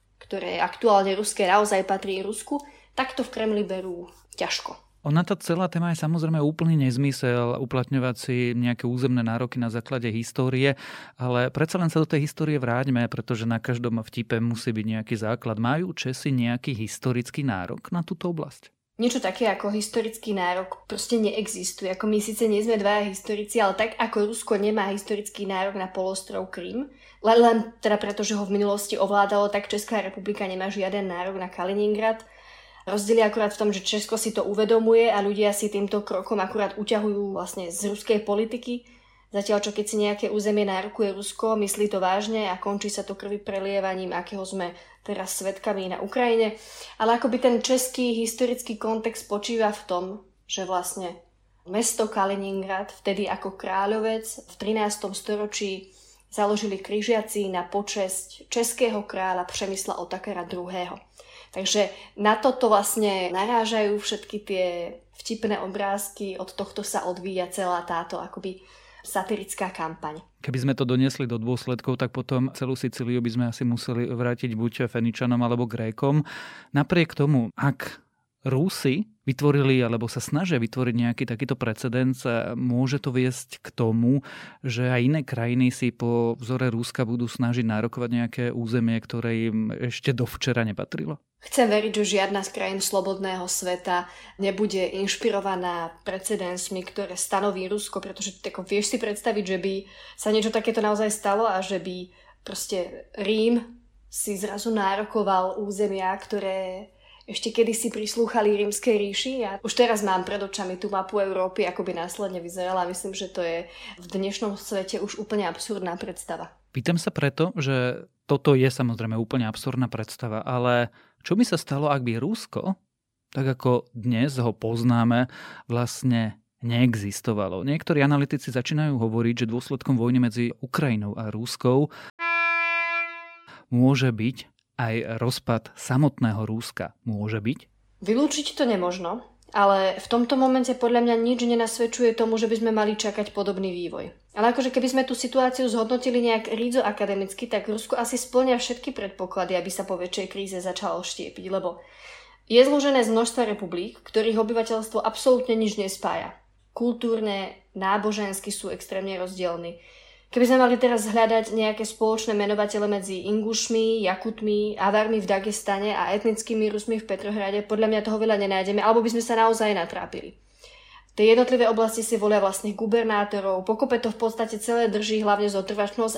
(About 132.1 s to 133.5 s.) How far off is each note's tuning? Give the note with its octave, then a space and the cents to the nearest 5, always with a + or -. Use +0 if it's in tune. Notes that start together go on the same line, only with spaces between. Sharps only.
E4 +40